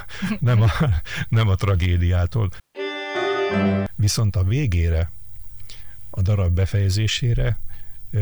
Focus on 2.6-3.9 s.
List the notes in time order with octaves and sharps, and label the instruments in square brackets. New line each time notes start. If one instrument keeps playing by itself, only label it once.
[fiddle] D4 [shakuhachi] G4
[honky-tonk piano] F4 F#4 D#5
[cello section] G2 [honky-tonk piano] C5 E5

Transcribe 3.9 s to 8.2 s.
Viszont a végére, a darab befejezésére